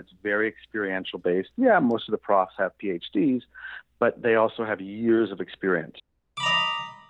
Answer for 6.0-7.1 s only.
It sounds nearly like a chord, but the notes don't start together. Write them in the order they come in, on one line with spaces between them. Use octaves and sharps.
D6 B5 A#5 D#5